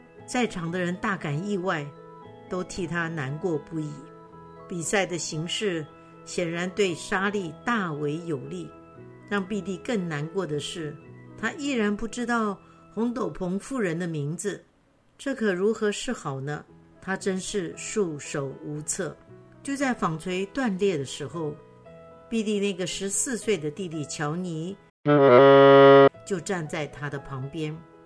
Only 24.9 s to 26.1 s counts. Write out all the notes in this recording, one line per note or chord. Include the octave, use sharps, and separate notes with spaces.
D3
C#3
B2
C#3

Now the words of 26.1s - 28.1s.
就站在他的旁边。